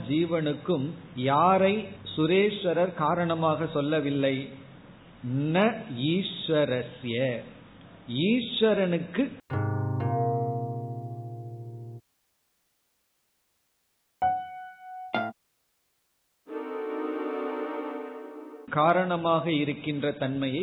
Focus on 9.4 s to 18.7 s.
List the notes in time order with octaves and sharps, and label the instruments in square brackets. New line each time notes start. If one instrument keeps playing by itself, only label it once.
[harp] G#2 C3
A#2
[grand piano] F#5
[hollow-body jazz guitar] A2 F5
[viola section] C4 D4 D#4 F#4 A4 A#4